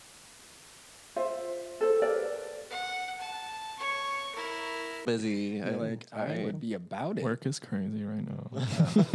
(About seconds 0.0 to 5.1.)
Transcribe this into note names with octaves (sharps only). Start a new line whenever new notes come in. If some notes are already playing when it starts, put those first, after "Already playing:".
F4 C5 E5
A4 C5
G4 A#4 B4 D5
F#5
A5
C#5 C#6
E4 A#4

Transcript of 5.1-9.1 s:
busy. I Like, I I- would be about it. Work is crazy right now.